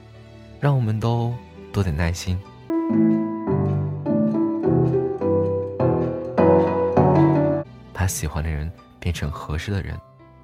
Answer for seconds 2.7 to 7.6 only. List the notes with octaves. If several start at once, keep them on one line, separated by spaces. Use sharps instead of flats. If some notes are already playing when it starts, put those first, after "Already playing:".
Already playing: E4
A2 E3
G2 D3
A2 E3 D4
E4
E2 C3 E3 F#4
G4
G2 E3 B4
E2 B2 C5
F#2 E3 B4
B4
F#2 D3 F#4
E4
D4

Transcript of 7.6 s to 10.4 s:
把喜欢的人变成合适的人，